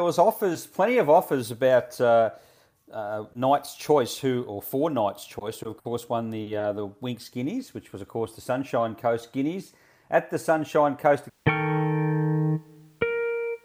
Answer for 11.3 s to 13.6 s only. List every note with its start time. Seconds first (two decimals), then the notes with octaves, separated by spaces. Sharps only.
11.47 D#3 A4 G5 C#6 F6
13.02 A#4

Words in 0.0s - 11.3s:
was offers, plenty of offers about uh, uh, Knight's Choice, who or for Knight's Choice, who of course won the uh, the Winx Guineas, which was of course the Sunshine Coast Guineas. At the Sunshine Coast a